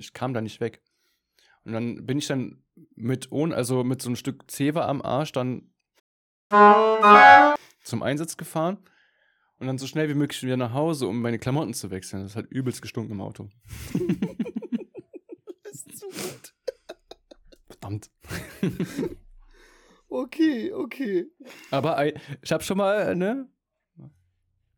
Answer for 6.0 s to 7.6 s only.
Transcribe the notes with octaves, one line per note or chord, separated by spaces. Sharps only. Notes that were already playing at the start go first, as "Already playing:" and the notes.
G#3
A3
G#3 D#6
C#4 C#5 E5 F#5
D4